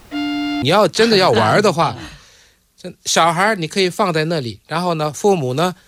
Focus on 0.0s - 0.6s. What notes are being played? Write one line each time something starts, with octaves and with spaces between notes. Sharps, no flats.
D4 F5